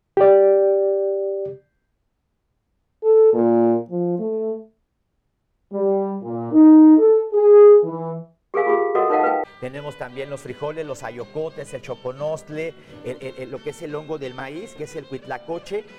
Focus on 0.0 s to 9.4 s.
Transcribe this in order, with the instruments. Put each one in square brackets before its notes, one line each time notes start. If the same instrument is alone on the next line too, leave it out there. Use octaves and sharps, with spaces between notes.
[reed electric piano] G4 D5
[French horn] A4
A#2
F3
A3
[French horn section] G3
A#2
D#4
A4
G#4
E3
[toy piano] G4 G#4 A#4 F5 G#5
F4 G4 G#4 F5
F#4 A4 A#4 D#5 F#5
D#4 A#4 D#5 F5 F#5 A5
B4 F5 G5